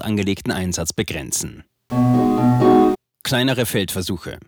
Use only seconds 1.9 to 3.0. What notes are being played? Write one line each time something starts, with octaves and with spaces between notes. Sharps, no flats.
B2
G#3 D#4 F#4
B2
G#3 D#4 F#4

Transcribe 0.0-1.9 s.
angelegten Einsatz begrenzen.